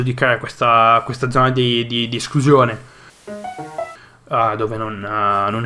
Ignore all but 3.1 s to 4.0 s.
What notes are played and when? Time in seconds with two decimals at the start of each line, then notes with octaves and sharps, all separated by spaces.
3.27 G#3
3.44 F#5
3.58 D#3
3.78 E5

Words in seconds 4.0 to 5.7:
uh, dove non, non,